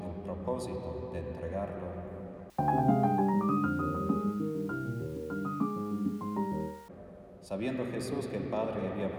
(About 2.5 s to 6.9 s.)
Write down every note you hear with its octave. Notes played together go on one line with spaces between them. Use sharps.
D2 G5
G#5
C3
G5
G#3 F5
G2 G5
G3 G#5
A#5
G#2
D6
D3 D#6
F2 F6
D#2 D#6
G3 D#6
G#3 D#6
G#2
D#3
G2
C2 F6
A#2
D#2
D#3
G2 F6
D3 D#6
G#3 D6
G#2
G2
G#3
G#2 C6
G3 A#5
D#2